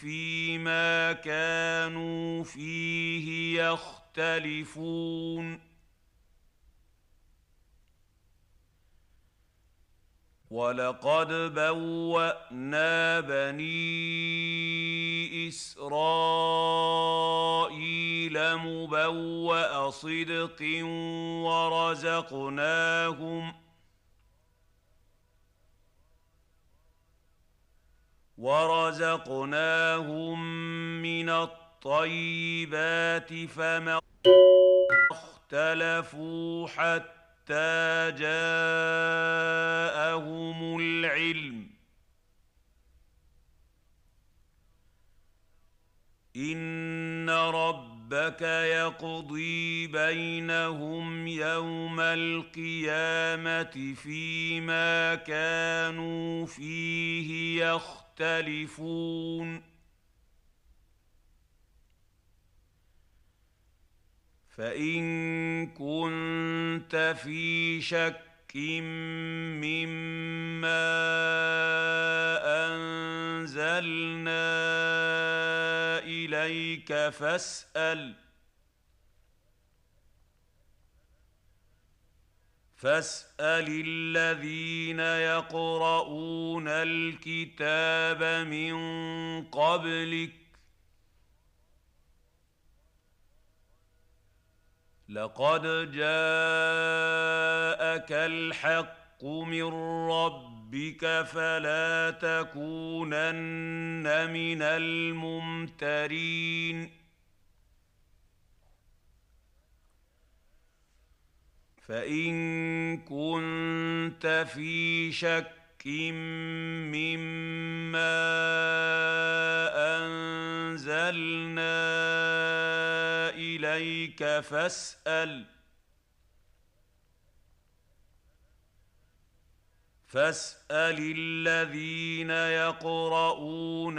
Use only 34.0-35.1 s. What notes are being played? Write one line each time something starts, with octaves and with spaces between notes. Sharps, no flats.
F#4 C#5 F#7 G7
F6 B6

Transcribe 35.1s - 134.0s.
اختلفوا حتى حتى جاءهم العلم. إن ربك يقضي بينهم يوم القيامة فيما كانوا فيه يختلفون. فإن كنت في شك مما أنزلنا إليك فاسأل فاسأل الذين يقرؤون الكتاب من قبلك لقد جاءك الحق من ربك فلا تكونن من الممترين. فإن كنت في شك مما انزلنا اليك فاسال فاسال الذين يقرؤون